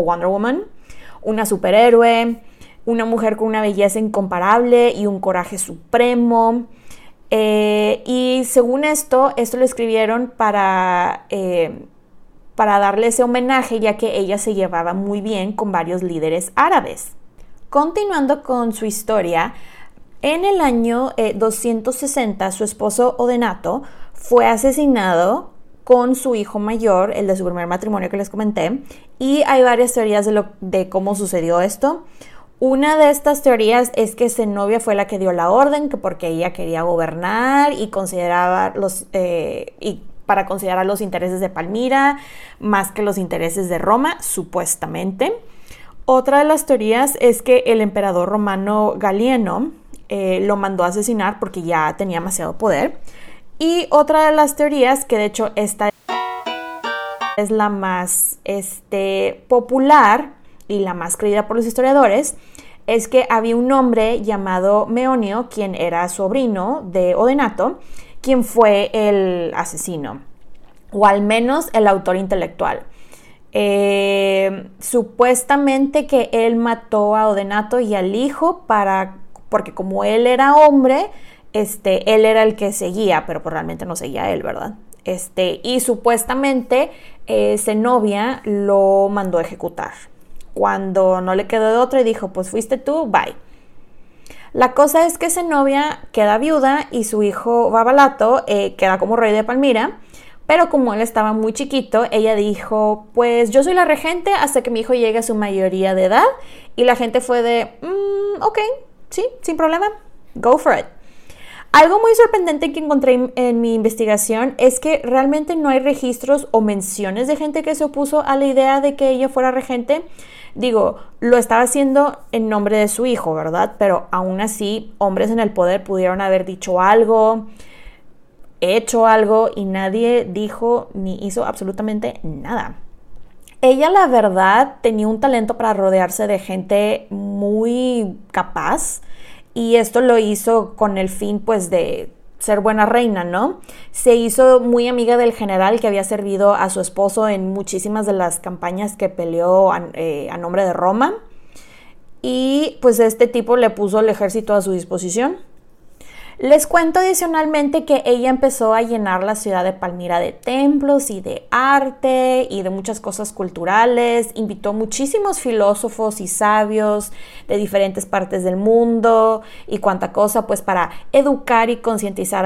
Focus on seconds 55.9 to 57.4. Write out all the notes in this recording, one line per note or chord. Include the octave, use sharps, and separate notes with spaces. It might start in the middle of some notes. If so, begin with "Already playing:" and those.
F#4 A#4 E5 B5
E4 B4 F#5
A#4 D5 G5
C#5 G5 A#5 D6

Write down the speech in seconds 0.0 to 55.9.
Wonder Woman, una superhéroe, una mujer con una belleza incomparable y un coraje supremo. Eh, y según esto, esto lo escribieron para, eh, para darle ese homenaje, ya que ella se llevaba muy bien con varios líderes árabes. Continuando con su historia, en el año 260, eh, su esposo Odenato fue asesinado con su hijo mayor, el de su primer matrimonio que les comenté, y hay varias teorías de cómo sucedió esto. Una de estas teorías es que Zenobia fue la que dio la orden, que porque ella quería gobernar y consideraba los eh, y para considerar los intereses de Palmira más que los intereses de Roma, supuestamente. Otra de las teorías es que el emperador romano Galieno eh, lo mandó a asesinar porque ya tenía demasiado poder. Y otra de las teorías, que de hecho esta